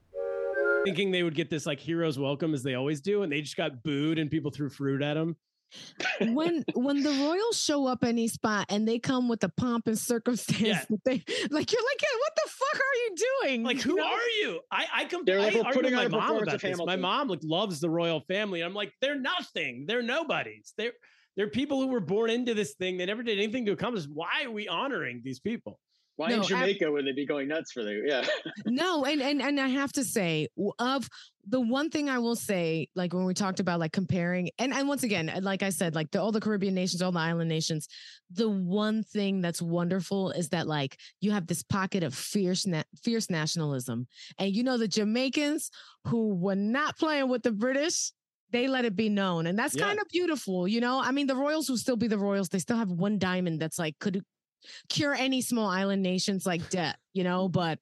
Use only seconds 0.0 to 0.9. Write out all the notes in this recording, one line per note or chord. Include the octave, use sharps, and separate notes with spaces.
G4 A#4 C#5
F4 G#4 C#5 G6
F6